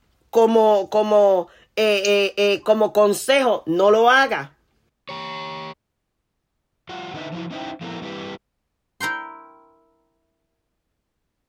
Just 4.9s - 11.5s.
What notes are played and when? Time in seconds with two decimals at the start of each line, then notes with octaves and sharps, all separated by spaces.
5.09 G4 C#5
6.89 F#3 F4 F#5
7.14 D3 D#4 B4 D#5 E5
7.32 F3 F#3 D#4 E4
7.51 C#4 D#4 E4 F#4 C5 G5
7.81 F3 A3 B3 C4 E4 A#4
8.02 G3 C4 E4 G4 B4
9.00 E4 A#4 G5 C6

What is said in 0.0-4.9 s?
como, como, como consejo, no lo haga.